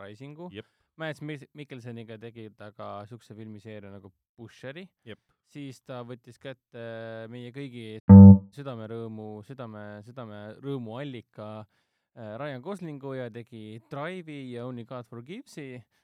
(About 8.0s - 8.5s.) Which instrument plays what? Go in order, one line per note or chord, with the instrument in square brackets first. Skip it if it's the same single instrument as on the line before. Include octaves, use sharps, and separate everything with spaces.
[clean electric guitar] G2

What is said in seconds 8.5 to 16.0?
südamerõõmu, südame, südamerõõmu allika äh, Ryan Goslingu ja tegi Drive'i ja Only God Forgives'i